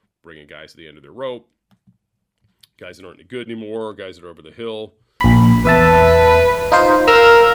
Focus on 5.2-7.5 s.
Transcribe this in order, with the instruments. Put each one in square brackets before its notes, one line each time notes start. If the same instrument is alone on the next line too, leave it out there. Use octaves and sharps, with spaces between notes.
[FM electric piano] A#1 B5
[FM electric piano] E2 E5 A5 [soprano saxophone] B4
[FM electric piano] D#4 F4 C5
[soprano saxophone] A#4 [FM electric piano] F5 E6 F6